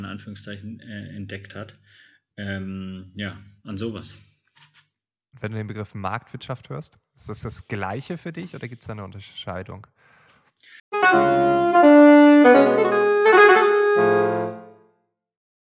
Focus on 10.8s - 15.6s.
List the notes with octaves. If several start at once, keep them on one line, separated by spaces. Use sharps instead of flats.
G#4
F#4
D2 C#3 G#3 F4
F4
D4
B3
B2 G#3 C#4
B3
A4
F#4
G#4
A4
F#4
G#4
F#4
A4
G#4
A2 F3 A3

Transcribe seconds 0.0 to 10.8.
in Anführungszeichen äh, entdeckt hat. Ähm, ja, an sowas wenn du den Begriff Marktwirtschaft hörst? Ist das das Gleiche für dich oder gibt es da eine Unterscheidung?